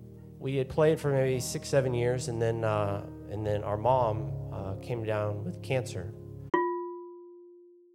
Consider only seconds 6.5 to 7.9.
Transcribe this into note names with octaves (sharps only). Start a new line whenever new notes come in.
F4